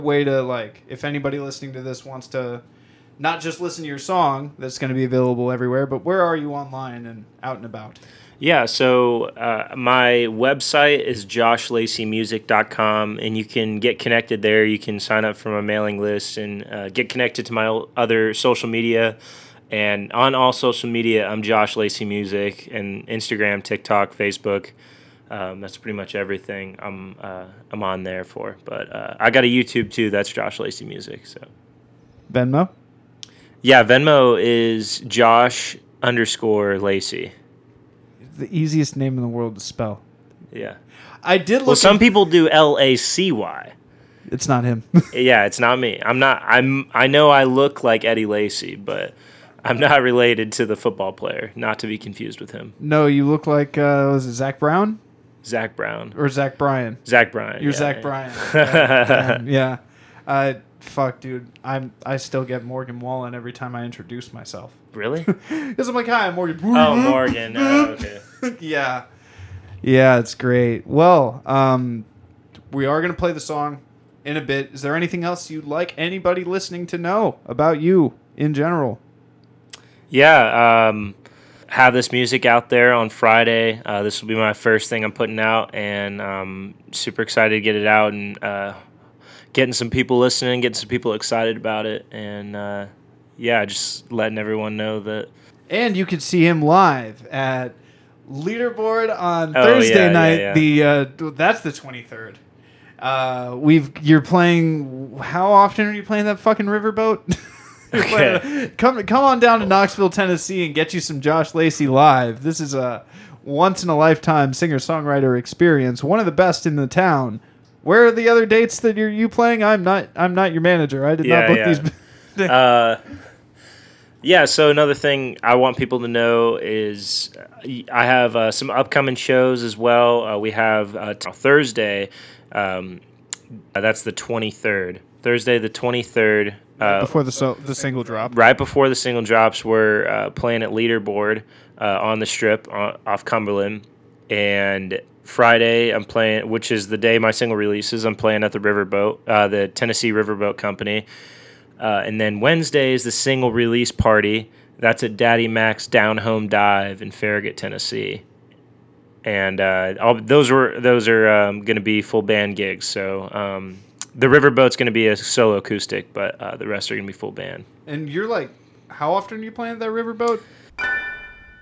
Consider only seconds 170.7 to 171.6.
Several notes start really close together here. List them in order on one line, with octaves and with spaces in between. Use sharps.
D7 F#6 A6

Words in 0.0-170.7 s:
way to like, if anybody listening to this wants to not just listen to your song that's going to be available everywhere, but where are you online and out and about? Yeah, so uh, my website is joshlaceymusic.com, and you can get connected there. You can sign up for my mailing list and uh, get connected to my other social media. And on all social media, I'm Josh Lacey Music, and Instagram, TikTok, Facebook. Um, that's pretty much everything I'm uh, I'm on there for. But uh, I got a YouTube too. That's Josh Lacey Music. So Venmo? yeah, Venmo is Josh underscore Lacey. The easiest name in the world to spell. Yeah. I did look. Well, some people do L A C Y. it's not him. Yeah, it's not me. I'm not. I'm. I know I look like Eddie Lacy, but I'm not related to the football player. Not to be confused with him, no, you look like uh, was it Zac Brown Zac Brown. or Zach Bryan? Zach Bryan. You're yeah, Zach yeah. Bryan. Yeah, yeah. Uh, fuck, dude. I'm. I still get Morgan Wallen every time I introduce myself. Really? Because I'm like, hi, I'm Morgan. Oh, Morgan. Oh, okay. yeah. Yeah, it's great. Well, um, we are going to play the song in a bit. Is there anything else you'd like anybody listening to know about you in general? Yeah. Um, have this music out there on Friday. Uh, this will be my first thing I'm putting out, and um, super excited to get it out and uh, getting some people listening, getting some people excited about it, and uh, yeah, just letting everyone know that. And you can see him live at Leaderboard on Oh, Thursday yeah, yeah, night. yeah. The uh, that's the twenty third. Uh, we've you're playing. How often are you playing that fucking riverboat? Okay. come come on down to Knoxville, Tennessee, and get you some Josh Lacey live. This is a once in a lifetime singer songwriter experience. One of the best in the town. Where are the other dates that you're you playing? I'm not I'm not your manager. I did Yeah, not book yeah. these. Uh, yeah, so another thing I want people to know is uh, I have uh, some upcoming shows as well. Uh, we have uh, t- Thursday, um, uh, that's the 23rd. Thursday, the 23rd. Uh, before the so, the single drop. right before the single drops, we're uh, playing at Leaderboard uh, on the strip off Cumberland. And Friday, I'm playing, which is the day my single releases, I'm playing at the Riverboat, uh, the Tennessee Riverboat Company. Uh, and then Wednesday is the single release party. That's at Daddy Mac's Down Home Dive in Farragut, Tennessee. And uh, all, those were those are um, going to be full band gigs. So um, the Riverboat's going to be a solo acoustic, but uh, the rest are going to be full band. And you're like, how often are you playing at that riverboat?